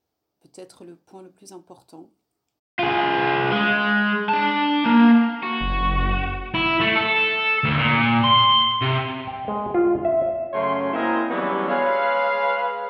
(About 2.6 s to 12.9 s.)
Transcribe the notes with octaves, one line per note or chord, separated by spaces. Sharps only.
F4 G#4
G#3
D4 A5
A#3
F#4
F#1
E4
A3
A4
D2
A#2
C6
C3
G5
G#3
F4
E5
F#2 C#3 A3 C#5 C6
G#3 A#3 C4 E4 A#4 D#5
E3 F#3 G3 B3 C#4 D4
G#3 G#4 B4 C#5 F5